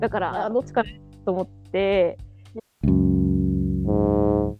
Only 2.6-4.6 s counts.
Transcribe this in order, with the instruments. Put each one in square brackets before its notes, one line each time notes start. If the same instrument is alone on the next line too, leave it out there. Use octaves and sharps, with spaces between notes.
[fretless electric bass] C#2 F#2
[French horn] G#2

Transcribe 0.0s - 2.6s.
だから、どっちかなと思ってうん。